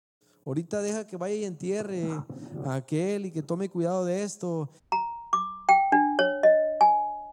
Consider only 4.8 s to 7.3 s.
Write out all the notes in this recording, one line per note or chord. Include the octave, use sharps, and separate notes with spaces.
A#5
D6
G5
D4
C#5
D#5
G#5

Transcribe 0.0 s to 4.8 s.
ahorita deja que vaya y entierre a aquel y que tome cuidado de esto.